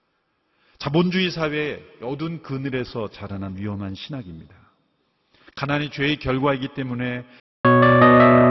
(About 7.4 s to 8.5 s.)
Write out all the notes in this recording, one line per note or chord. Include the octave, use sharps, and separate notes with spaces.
B2 C#5
D5
B2 D#5
E5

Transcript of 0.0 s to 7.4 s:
자본주의 사회의 어두운 그늘에서 자라난 위험한 신학입니다. 가난이 죄의 결과이기 때문에